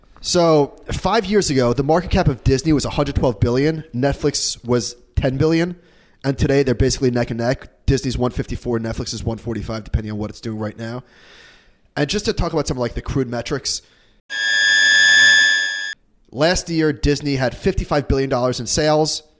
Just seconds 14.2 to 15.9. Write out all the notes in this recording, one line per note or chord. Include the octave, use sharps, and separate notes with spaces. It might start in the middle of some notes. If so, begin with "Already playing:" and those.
G#6 A6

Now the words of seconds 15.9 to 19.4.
last year Disney had 55 billion dollars in sales.